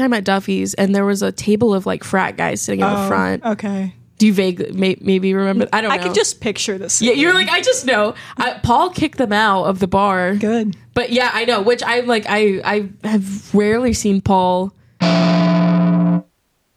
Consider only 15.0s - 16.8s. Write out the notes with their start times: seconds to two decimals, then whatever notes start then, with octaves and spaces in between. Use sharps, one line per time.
15.02 F3 D4 E5